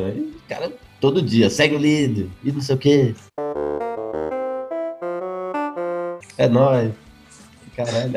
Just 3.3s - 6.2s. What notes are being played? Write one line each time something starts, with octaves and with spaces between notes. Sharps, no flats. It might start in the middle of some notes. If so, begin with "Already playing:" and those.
D3
D2
A#3
A2
D#2
C4
E4
F3
F#3
D4
F3